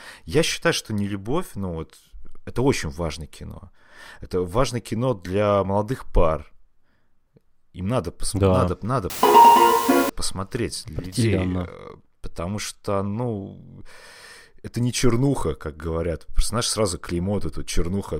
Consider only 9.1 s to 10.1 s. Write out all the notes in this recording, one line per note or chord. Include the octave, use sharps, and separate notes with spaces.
F4 G#4 B4 B5
A#5
A#5
F4 A#4 B5
C#4 F4 B4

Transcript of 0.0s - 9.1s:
Я считаю, что не любовь, но вот это очень важное кино. Это важное кино для молодых пар. Им надо, пос... да. надо, надо